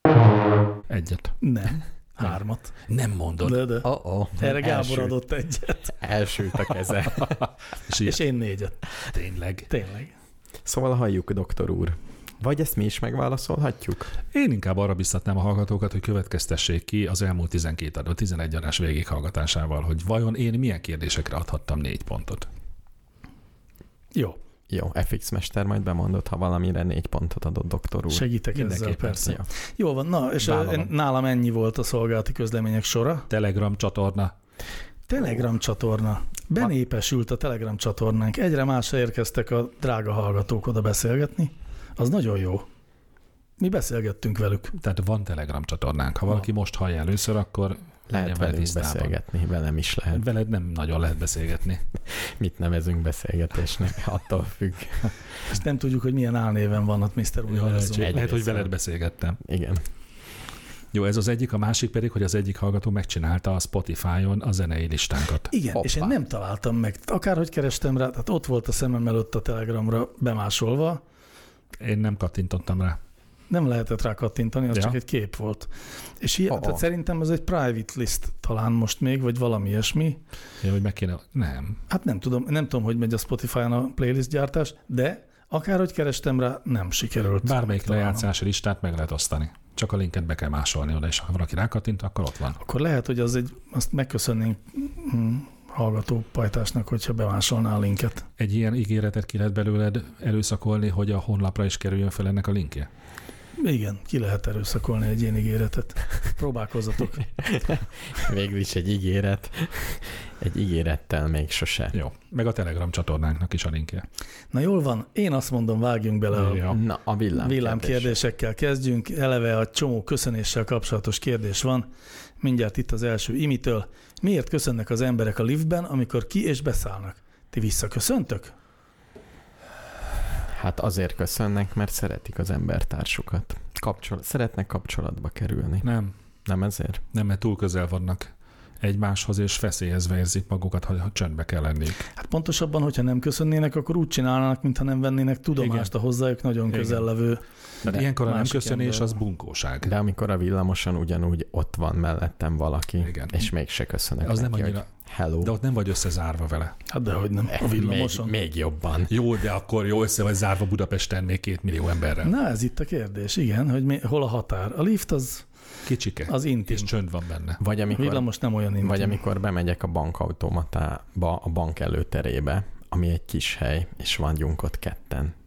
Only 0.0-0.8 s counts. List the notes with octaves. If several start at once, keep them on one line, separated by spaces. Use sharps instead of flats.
D#3
A#2
G#2